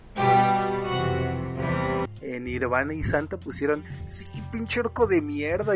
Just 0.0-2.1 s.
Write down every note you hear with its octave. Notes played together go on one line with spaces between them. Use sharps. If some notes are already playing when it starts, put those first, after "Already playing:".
B2 G3 G4
F2 C3 E3 F#4
E2 C3 E3 G3